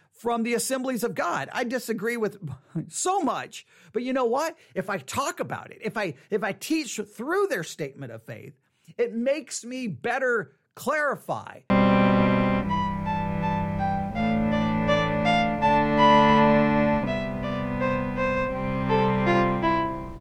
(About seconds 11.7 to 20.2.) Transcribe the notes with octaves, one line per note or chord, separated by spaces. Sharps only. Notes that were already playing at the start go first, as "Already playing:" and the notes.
Already playing: B2 G3 C4
G2 E3 G3 B5
A5
A5
G5
A2 E3 A3 D4 F5
D5
D5
F5
D3 A3 D4 A5
B5
C3 G3 B3 E5
D5
C5
C5
C3 G3 C4
A4
F4
E4